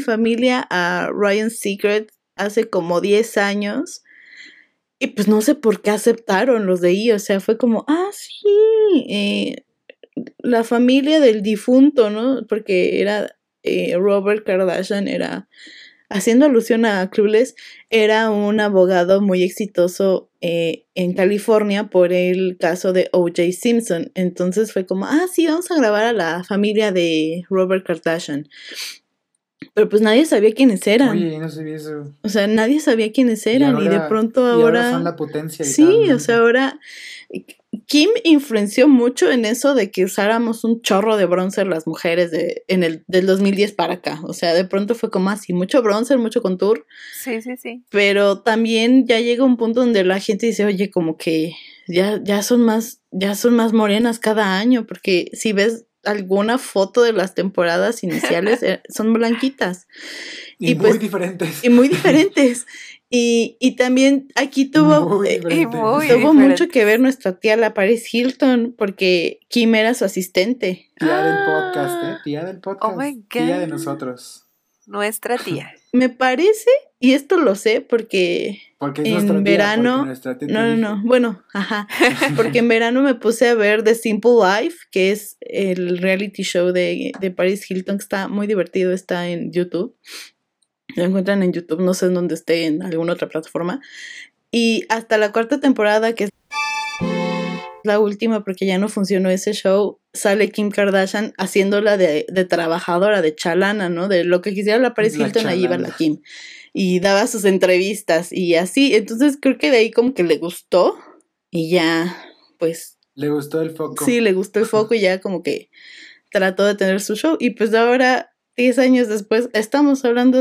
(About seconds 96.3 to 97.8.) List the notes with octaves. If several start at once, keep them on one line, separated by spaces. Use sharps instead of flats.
A5 D6
F3 G#3 B3 F#4 A4 C5